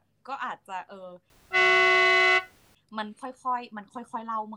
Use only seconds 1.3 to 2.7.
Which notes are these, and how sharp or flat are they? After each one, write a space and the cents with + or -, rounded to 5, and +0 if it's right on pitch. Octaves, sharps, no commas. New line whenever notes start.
F#4 +0 E5 +40